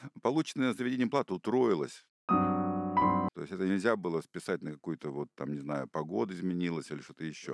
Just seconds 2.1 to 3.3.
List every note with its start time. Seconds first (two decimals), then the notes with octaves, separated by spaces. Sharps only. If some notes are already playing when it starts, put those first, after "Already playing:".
2.29 G2 F#3 C4 D#6
2.97 B5
3.02 G2 F#3 C4 C6